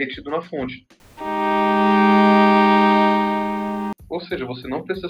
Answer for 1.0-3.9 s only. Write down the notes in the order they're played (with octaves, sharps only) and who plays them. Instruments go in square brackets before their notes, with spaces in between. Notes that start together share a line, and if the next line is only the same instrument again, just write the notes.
[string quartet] G#3 D#4 G4